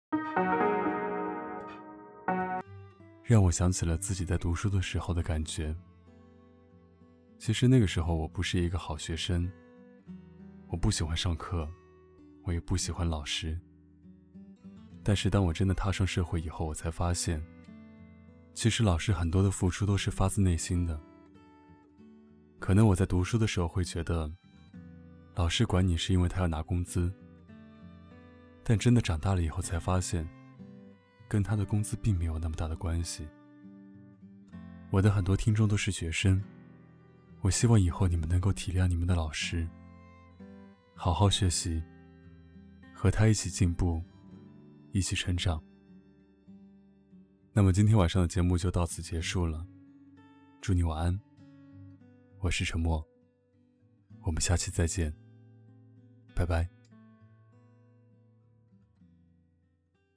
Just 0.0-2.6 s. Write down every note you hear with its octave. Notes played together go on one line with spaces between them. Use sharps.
D#4
F#3 F#4
A#4
G#3 G#4
D#4
F#3 F#4